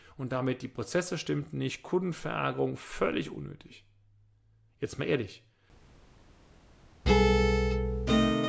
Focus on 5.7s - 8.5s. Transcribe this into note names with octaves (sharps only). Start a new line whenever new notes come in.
B1 G3 B3 G#4 A4
C3 D#3 A3 D#5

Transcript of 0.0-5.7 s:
und damit die Prozesse stimmten nicht, Kundenverärgerung völlig unnötig. Jetzt mal ehrlich,